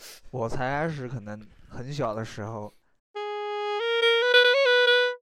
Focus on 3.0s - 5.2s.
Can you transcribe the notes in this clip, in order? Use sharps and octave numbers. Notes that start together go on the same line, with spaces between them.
G#4
A#4
A#4
B4
B4
B4
C#5
B4
B4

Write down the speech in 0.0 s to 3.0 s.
我才开始可能很小的时候，